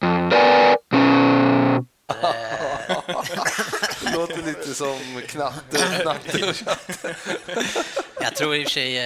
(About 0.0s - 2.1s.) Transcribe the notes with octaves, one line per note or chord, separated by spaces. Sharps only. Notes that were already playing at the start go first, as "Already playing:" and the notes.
F2
A#4 B4 D5 D#5 G5 G#5
B2 C#4